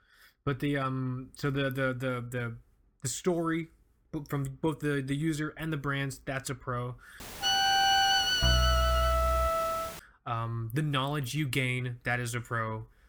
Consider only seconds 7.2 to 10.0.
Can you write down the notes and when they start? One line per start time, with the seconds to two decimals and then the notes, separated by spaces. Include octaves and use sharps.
7.43 G5 F#6
8.43 B1 E5